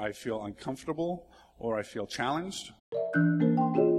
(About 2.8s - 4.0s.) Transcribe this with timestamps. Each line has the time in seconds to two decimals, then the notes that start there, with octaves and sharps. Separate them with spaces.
2.92 A#4 D5 E5
3.13 E3 C#4 D4 F#6 G6
3.40 E3 A#3 C#4 A#4 C5
3.57 G5 C6
3.74 C#4 F4 F#4 G#4 C#5 D#5